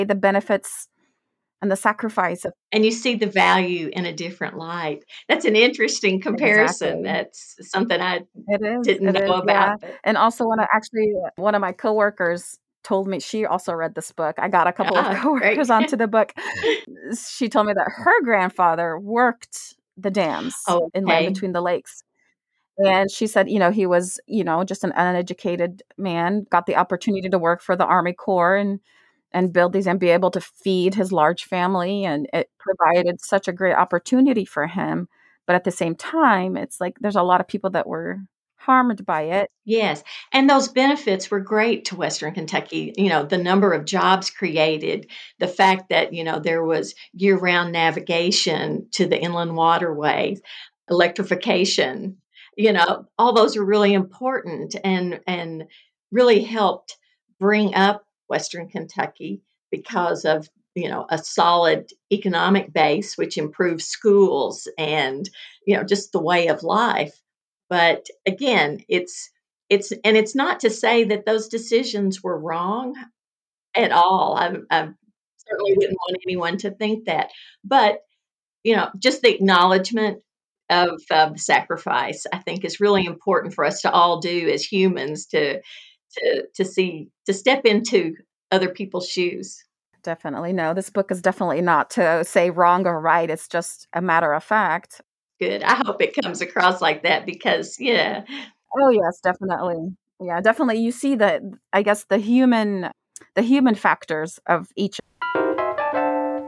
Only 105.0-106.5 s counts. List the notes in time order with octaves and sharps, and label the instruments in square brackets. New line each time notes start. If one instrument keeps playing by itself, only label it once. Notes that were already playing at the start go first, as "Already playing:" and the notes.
[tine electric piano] B5 F6
D#4 E4 F#4 G4 A#4 C5
F#4 D#5 E5 G#5 C6
D5 G#5 A5
D4 C5 E5 F#5 A5